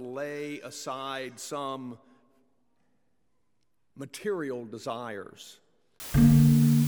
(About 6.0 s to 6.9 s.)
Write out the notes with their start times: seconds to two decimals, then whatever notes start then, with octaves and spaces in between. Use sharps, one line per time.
6.14 D3 A#3